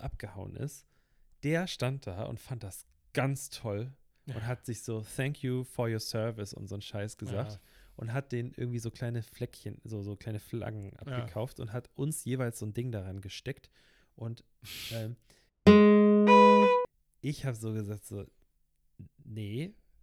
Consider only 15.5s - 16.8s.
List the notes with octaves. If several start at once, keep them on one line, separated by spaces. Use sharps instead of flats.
G#3
B4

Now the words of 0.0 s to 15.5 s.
abgehauen ist, der stand da und fand das ganz toll Ja. und hat sich so Thank you for your service und so einen Scheiß gesagt Ja. und hat den irgendwie so kleine Fleckchen, so, so kleine Flaggen abgekauft und hat uns jeweils so ein Ding daran gesteckt. Und ähm,